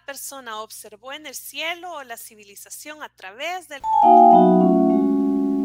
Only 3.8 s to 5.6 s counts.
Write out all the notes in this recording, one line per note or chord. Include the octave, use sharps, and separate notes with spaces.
A5
G#5
A#3 D#4 F#4 F5 G5
F5 G5
F#3 B3 D#4 F#4 E5 F#5
A3 C#4 F4
G#3 C#4 F#4